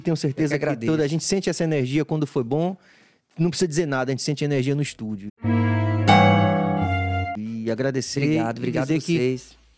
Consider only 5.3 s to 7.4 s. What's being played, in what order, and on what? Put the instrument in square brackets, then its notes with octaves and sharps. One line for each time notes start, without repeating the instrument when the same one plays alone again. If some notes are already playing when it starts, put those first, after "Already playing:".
[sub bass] G#2 [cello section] A#3 E4
[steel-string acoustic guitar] G2 E3 F#5 [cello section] C#5
[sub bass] F#2 [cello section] F5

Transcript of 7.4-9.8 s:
E agradecer. Obrigado, e obrigado a que vocês.